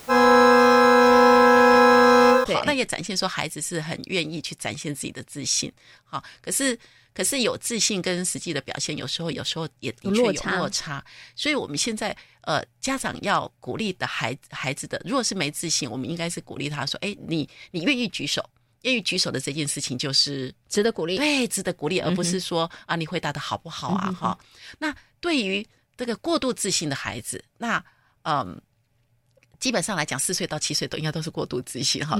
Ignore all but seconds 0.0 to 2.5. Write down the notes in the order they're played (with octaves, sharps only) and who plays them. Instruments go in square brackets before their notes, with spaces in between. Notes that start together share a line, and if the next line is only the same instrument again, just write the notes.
[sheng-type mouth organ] B3 C5 G#5 E6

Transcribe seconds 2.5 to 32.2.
好，那也展现说孩子是很愿意去展现自己的自信。好，可是。可是有自信跟实际的表现，有时候有时候也的确有落差。所以我们现在呃，家长要鼓励的孩子孩子的，如果是没自信，我们应该是鼓励他说：“哎，你你愿意举手，愿意举手的这件事情就是值得鼓励，对，值得鼓励，而不是说、嗯、啊，你回答的好不好啊？哈、嗯。那对于这个过度自信的孩子，那嗯。呃基本上来讲，四岁到七岁都应该都是过度自信哈。